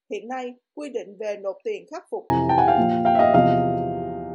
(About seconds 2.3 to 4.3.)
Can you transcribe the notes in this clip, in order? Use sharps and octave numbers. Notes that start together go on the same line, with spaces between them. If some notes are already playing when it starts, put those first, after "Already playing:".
Already playing: F2 C3 E3 G#5 A#5
G5 A5
F#5 G#5
F5 G5
A#2 F3
F5 G5
E5
D#5 F5
E2 C3 F3 D#5 F5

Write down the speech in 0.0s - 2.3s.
hiện nay quy định về nộp tiền khắc phục